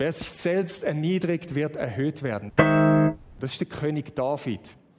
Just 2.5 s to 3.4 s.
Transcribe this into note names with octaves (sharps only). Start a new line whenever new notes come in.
D#3 G#3 C5 E5 C#6